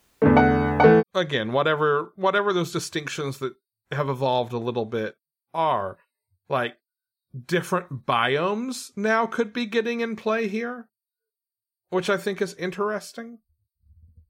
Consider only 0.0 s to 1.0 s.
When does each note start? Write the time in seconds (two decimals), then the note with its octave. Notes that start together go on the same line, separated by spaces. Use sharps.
0.22 E2 D3 A3
0.37 F#5
0.80 E3 A3 F#5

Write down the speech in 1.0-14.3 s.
again, whatever whatever those distinctions that have evolved a little bit are, like different biomes now could be getting in play here. Which I think is interesting.